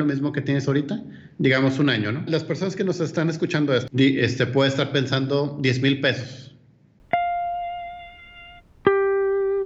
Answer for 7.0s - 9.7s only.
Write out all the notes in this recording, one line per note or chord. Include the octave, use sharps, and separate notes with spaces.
F5
G4